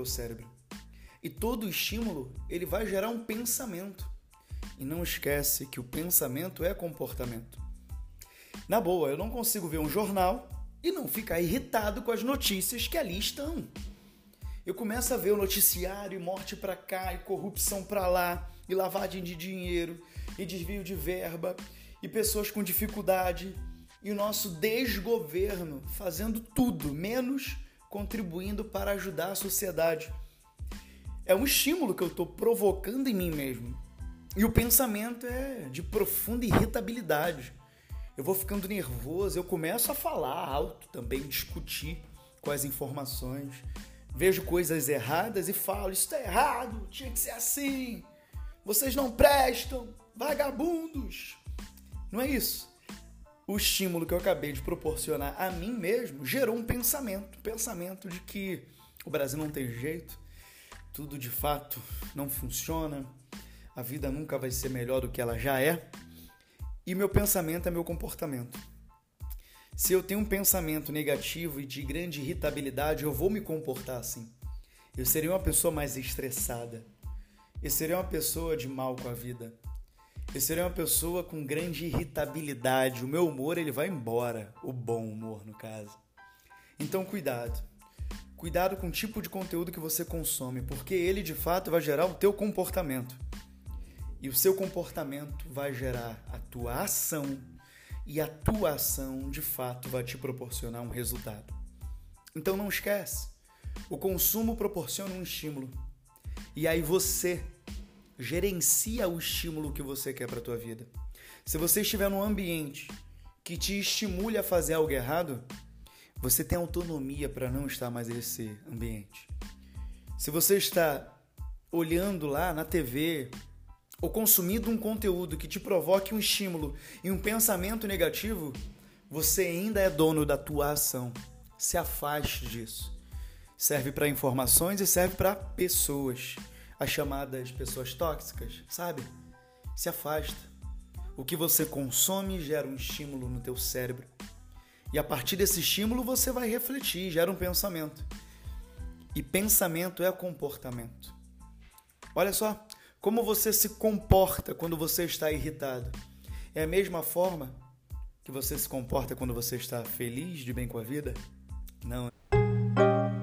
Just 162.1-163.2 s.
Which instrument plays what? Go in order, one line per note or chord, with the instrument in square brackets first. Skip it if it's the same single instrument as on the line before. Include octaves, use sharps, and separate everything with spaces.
[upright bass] A#2 G3 [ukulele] G#4
[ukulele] C#4 G4 D#5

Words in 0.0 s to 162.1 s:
cérebro. E todo estímulo, ele vai gerar um pensamento. E não esquece que o pensamento é comportamento. Na boa, eu não consigo ver um jornal e não ficar irritado com as notícias que ali estão. Eu começo a ver o noticiário, morte para cá, e corrupção para lá, e lavagem de dinheiro, e desvio de verba, e pessoas com dificuldade, e o nosso desgoverno fazendo tudo menos contribuindo para ajudar a sociedade. É um estímulo que eu estou provocando em mim mesmo. E o pensamento é de profunda irritabilidade. Eu vou ficando nervoso, eu começo a falar alto também, discutir com as informações. Vejo coisas erradas e falo: Isso está errado, tinha que ser assim. Vocês não prestam, vagabundos. Não é isso o estímulo que eu acabei de proporcionar a mim mesmo gerou um pensamento, um pensamento de que o Brasil não tem jeito, tudo de fato não funciona, a vida nunca vai ser melhor do que ela já é. E meu pensamento é meu comportamento. Se eu tenho um pensamento negativo e de grande irritabilidade, eu vou me comportar assim. Eu seria uma pessoa mais estressada. Eu seria uma pessoa de mal com a vida. Eu seria uma pessoa com grande irritabilidade. O meu humor ele vai embora, o bom humor no caso. Então cuidado. Cuidado com o tipo de conteúdo que você consome, porque ele de fato vai gerar o teu comportamento. E o seu comportamento vai gerar a tua ação, e a tua ação de fato vai te proporcionar um resultado. Então não esquece. O consumo proporciona um estímulo. E aí você gerencia o estímulo que você quer para tua vida. Se você estiver num ambiente que te estimule a fazer algo errado, você tem autonomia para não estar mais nesse ambiente. Se você está olhando lá na TV ou consumindo um conteúdo que te provoque um estímulo e um pensamento negativo, você ainda é dono da tua ação. Se afaste disso. Serve para informações e serve para pessoas, as chamadas pessoas tóxicas, sabe? Se afasta. O que você consome gera um estímulo no teu cérebro. E a partir desse estímulo você vai refletir, gera um pensamento. E pensamento é comportamento. Olha só, como você se comporta quando você está irritado. É a mesma forma que você se comporta quando você está feliz, de bem com a vida? Não,